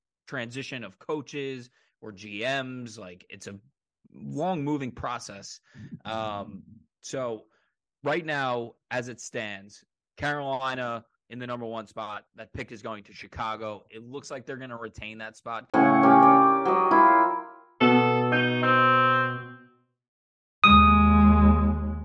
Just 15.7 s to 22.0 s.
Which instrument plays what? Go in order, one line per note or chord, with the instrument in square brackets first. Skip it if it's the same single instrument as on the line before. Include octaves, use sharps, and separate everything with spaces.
[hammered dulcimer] A2 C#3 F#5 C#6
C#4 G4 A#4
D5
F#3 D#5
E4 F4 A#4
[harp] B2 E6 [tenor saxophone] A4
[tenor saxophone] D#4 [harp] G6
[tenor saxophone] C4
[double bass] D#2 G#3 [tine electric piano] D#6